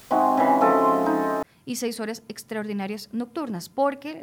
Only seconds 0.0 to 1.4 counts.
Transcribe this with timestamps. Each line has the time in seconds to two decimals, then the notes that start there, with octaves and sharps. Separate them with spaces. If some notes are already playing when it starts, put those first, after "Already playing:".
0.11 C3 G#3 D#4 F#4
0.37 C#3 E3
0.61 F3 G#3 F4 A4
1.06 D#4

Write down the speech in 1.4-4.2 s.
y seis horas extraordinarias nocturnas, porque